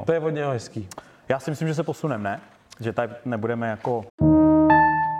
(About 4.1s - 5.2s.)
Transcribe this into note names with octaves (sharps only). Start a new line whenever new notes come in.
D#2 D#3 D#4
A5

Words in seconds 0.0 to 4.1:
To je hodně hezký. Já si myslím, že se posunem, ne? Že tak nebudeme jako...